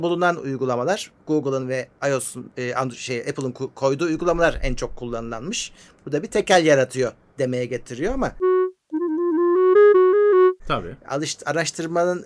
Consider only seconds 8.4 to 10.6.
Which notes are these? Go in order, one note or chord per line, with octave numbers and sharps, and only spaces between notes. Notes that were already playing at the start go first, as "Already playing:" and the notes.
F#4
D#4
F4
D#4
F4
D#4
F4
F#4
G#4
F#4
G#4
F#4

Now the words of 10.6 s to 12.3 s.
Tabii. Alış, araştırmanın